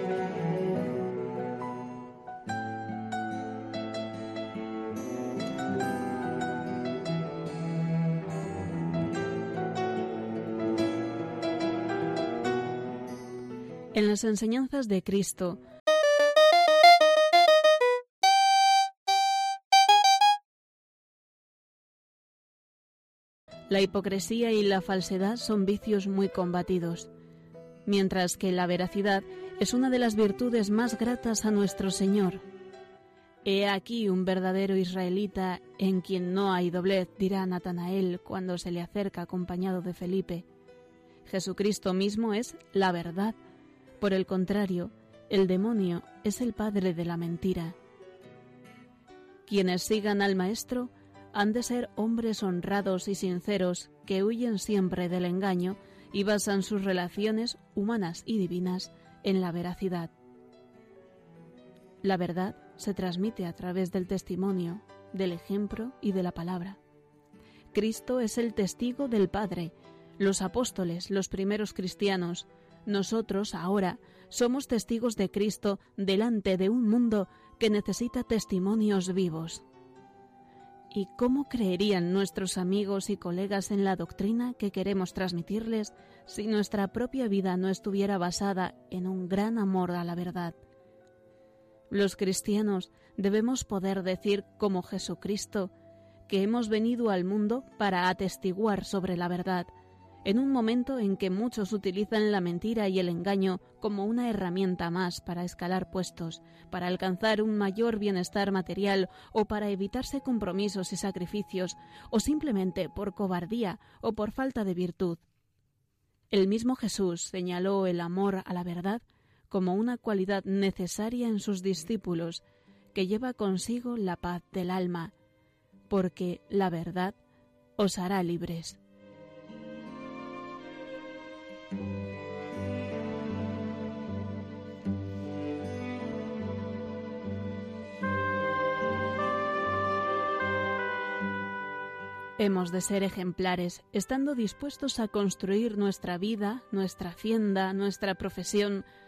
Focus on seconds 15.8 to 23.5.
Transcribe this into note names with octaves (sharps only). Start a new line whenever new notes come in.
D#5
D5
D5
D#5
F5
D#5
F5
D#5
D#5
F5
D#5
D#5
B4
G5
G5
G5
G#5
G5
G#5